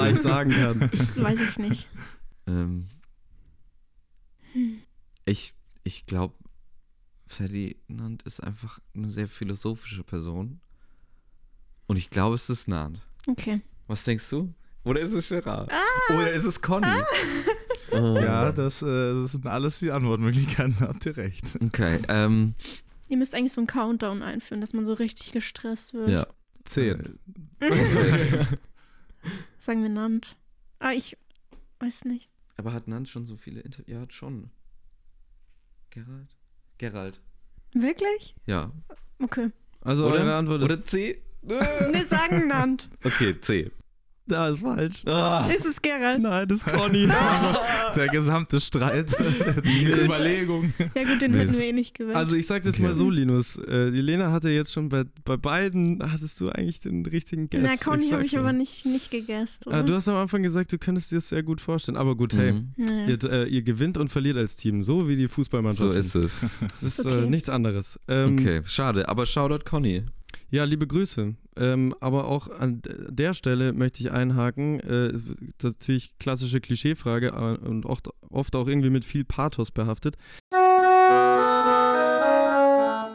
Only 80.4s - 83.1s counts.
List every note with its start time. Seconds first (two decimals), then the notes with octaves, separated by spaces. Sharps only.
80.53 F#4
80.82 F#4
81.09 B3
81.37 A4
81.64 B3
81.93 D#4
82.20 C#4
82.49 C#4
82.77 A3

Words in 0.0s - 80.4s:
leicht sagen kann. Weiß ich nicht. ähm, Hm. ich ich glaube, Ferdinand ist einfach eine sehr philosophische Person. Und ich glaube, es ist Nant. Okay. Was denkst du? Oder ist es Gerard? Ah! Oder ist es Conny? Oh. Ja, das, äh, das sind alles die Antwortmöglichkeiten, habt ihr recht. Okay, ähm, Ihr müsst eigentlich so einen Countdown einführen, dass man so richtig gestresst wird. ja. Zehn. Okay. Sagen wir Nant. Ah, ich weiß nicht. Aber hat Nant schon so viele Inter Ja, hat schon. Gerald? Gerald. Wirklich? Ja. Okay. Also Oder, eure Antwort ist, oder C? Wir sagen Nant. Okay, C. da ist falsch. Ah, Ist es Gerald? Nein, das ist Conny. Der gesamte Streit, die Überlegung. Ja gut, den Mist. hätten wir eh nicht gewählt. Also ich sag jetzt Okay. mal so, Linus. Äh, die Lena hatte jetzt schon bei, bei beiden, hattest du eigentlich den richtigen Guess. Na, Conny habe ich aber mal. nicht, nicht gegessen. Ah, du hast am Anfang gesagt, du könntest dir das sehr gut vorstellen. Aber gut, hey, Mhm. naja. ihr, äh, ihr gewinnt und verliert als Team, so wie die Fußballmannschaft. So ist es. Es ist Okay. äh, nichts anderes. Ähm, Okay, schade. Aber Shoutout Conny. Ja, liebe Grüße. Ähm, aber auch an der Stelle möchte ich einhaken. Äh, natürlich klassische Klischeefrage äh, und oft, oft auch irgendwie mit viel Pathos behaftet.